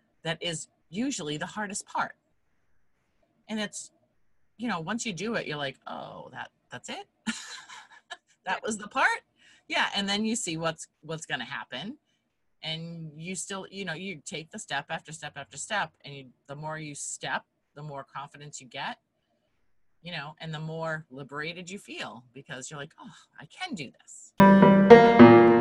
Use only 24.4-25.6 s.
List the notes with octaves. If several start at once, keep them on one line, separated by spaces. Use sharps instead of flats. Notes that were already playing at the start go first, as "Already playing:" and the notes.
Already playing: G3
G3
A#3
A#2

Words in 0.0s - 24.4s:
that is usually the hardest part. And it's, you know, once you do it, you're like, oh, that that's it. that was the part. Yeah. And then you see what's what's gonna happen. And you still, you know, you take the step after step after step. And you the more you step, the more confidence you get you know, and the more liberated you feel because you're like, oh, I can do this.